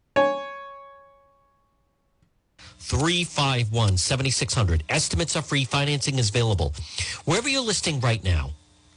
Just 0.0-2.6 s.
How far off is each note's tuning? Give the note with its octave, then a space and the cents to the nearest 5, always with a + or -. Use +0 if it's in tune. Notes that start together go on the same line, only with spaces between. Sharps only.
C#5 +0 G#5 +0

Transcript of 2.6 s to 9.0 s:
351 7600. Estimates are free. Financing is available. Wherever you're listing right now.